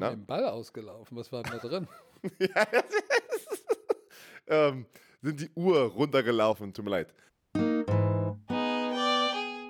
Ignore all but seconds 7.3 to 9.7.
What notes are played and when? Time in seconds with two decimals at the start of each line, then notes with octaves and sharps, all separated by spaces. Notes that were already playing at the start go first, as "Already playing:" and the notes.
7.55 A#3 D#4
7.88 G#2 E3
8.50 B3 D#4 G#4
8.93 D5 G5
9.35 G#4